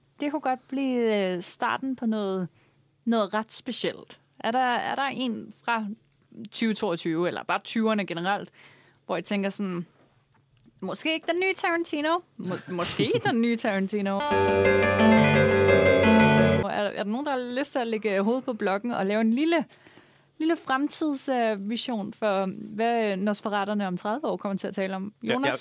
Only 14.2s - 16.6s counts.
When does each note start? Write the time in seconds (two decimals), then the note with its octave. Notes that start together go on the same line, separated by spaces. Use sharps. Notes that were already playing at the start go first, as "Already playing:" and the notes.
Already playing: D4
14.31 G2
14.48 G2
14.65 G2 C5
14.83 G2 D5
14.99 A3 D5
15.12 C5
15.17 D3
15.24 B4
15.34 G2 C5
15.51 G2
15.68 F#2 C5
15.86 F#2 C5
16.03 A3 B4
16.20 D3 B4
16.38 F#2